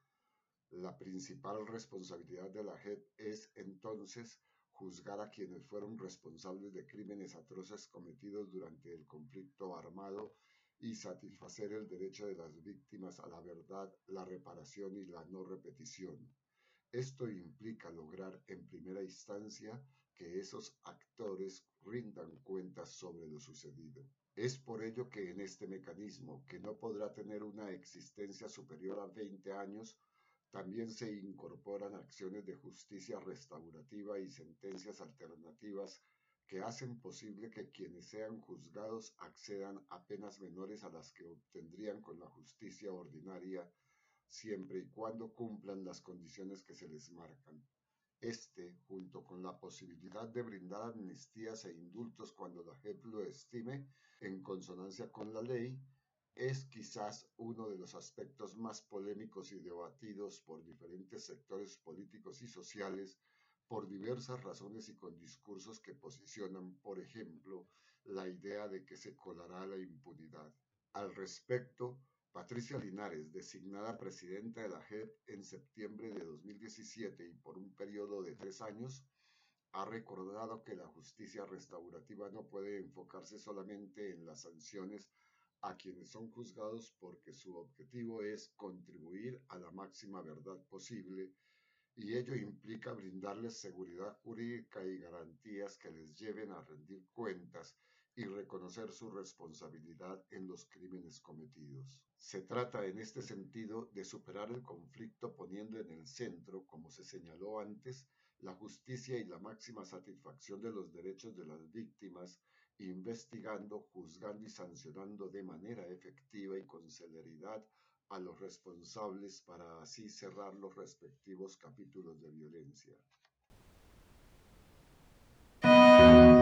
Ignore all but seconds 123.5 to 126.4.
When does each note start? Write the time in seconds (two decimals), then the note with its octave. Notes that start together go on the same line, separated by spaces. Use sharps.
125.64 B3 D#5
125.99 D#2 E3 B3 F#4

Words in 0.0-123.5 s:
La principal responsabilidad de la JEP es entonces juzgar a quienes fueron responsables de crímenes atroces cometidos durante el conflicto armado y satisfacer el derecho de las víctimas a la verdad, la reparación y la no repetición. Esto implica lograr en primera instancia que esos actores rindan cuentas sobre lo sucedido. Es por ello que en este mecanismo, que no podrá tener una existencia superior a 20 años, también se incorporan acciones de justicia restaurativa y sentencias alternativas que hacen posible que quienes sean juzgados accedan a penas menores a las que obtendrían con la justicia ordinaria, siempre y cuando cumplan las condiciones que se les marcan. Este, junto con la posibilidad de brindar amnistías e indultos cuando la JEP lo estime, en consonancia con la ley, es quizás uno de los aspectos más polémicos y debatidos por diferentes sectores políticos y sociales por diversas razones y con discursos que posicionan, por ejemplo, la idea de que se colará la impunidad. Al respecto, Patricia Linares, designada presidenta de la JEP en septiembre de 2017 y por un periodo de tres años, ha recordado que la justicia restaurativa no puede enfocarse solamente en las sanciones a quienes son juzgados porque su objetivo es contribuir a la máxima verdad posible y ello implica brindarles seguridad jurídica y garantías que les lleven a rendir cuentas y reconocer su responsabilidad en los crímenes cometidos. Se trata en este sentido de superar el conflicto poniendo en el centro, como se señaló antes, la justicia y la máxima satisfacción de los derechos de las víctimas, investigando, juzgando y sancionando de manera efectiva y con celeridad a los responsables para así cerrar los respectivos capítulos de violencia.